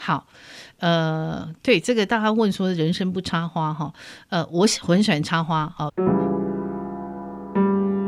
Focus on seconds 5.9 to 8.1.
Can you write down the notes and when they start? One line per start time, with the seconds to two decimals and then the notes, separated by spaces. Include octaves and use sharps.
5.97 F#3
6.06 C#2 C#3 E3 G3
7.55 G3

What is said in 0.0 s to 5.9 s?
好。呃，对这个大家问说人生不插花哈，呃，我我很喜欢插花啊。